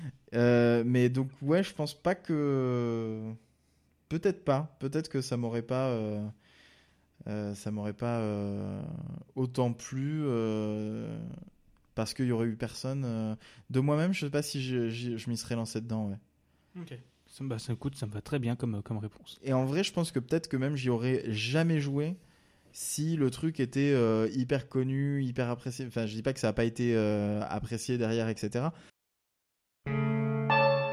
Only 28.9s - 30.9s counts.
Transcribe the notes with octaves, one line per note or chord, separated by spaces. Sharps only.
C#3 A3
C#5 A5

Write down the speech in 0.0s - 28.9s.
Euh, mais donc, ouais, je pense pas que. Peut-être pas. Peut-être que ça m'aurait pas. ça m'aurait pas autant plu. parce qu'il y aurait eu personne. De moi-même, je sais pas si je, je- je m'y serais lancé dedans, ouais. Ok. Ça, me- bah, ça, écoute, ça me va très bien comme, comme réponse. Et en vrai, je pense que peut-être que même j'y aurais jamais joué si le truc était euh, hyper connu, hyper apprécié. Enfin, je dis pas que ça n'a pas été euh, apprécié derrière, etc.